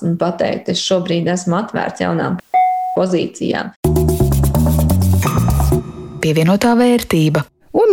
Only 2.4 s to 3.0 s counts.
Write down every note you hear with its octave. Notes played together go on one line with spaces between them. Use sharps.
F#5